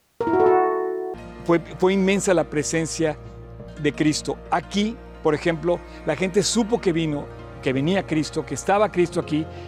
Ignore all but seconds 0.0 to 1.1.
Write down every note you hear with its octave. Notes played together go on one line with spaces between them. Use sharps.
A#4
E4
F#4
A4
F#4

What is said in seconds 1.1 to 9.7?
fue, inmensa la presencia de Cristo. Aquí, por ejemplo, la gente supo que vino, que venía Cristo, que estaba Cristo aquí,